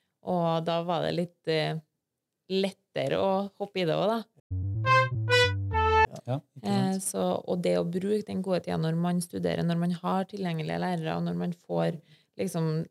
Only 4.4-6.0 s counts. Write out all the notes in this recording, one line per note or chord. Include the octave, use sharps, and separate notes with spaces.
F#2
G2
A2
B2 C5
B2
A2
B4
G2
E2 A4